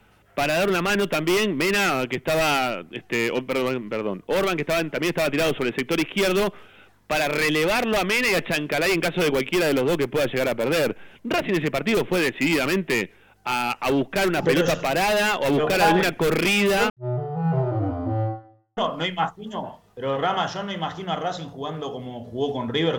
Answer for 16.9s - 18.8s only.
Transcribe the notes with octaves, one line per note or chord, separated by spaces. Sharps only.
B2
D3
E3
C3
B2
A2
G2
F2
A2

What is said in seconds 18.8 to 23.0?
No, no imagino, pero Rama, yo no imagino a Racing jugando como jugó con River